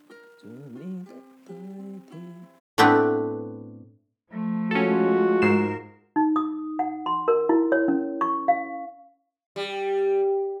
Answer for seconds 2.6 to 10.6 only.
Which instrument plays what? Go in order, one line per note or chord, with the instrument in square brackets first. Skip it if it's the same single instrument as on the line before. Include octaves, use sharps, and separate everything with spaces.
[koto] A2 A3 B3 C4 D4 B4
[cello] F3 A3
[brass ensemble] G#3 F4 F#4 [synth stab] C#4 A4
[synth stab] G#2 C7 E7 [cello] A#4
[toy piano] D#4
D#6
F#5
C6
A#4
E4
C#5
C#4
C#6
F5
[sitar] G3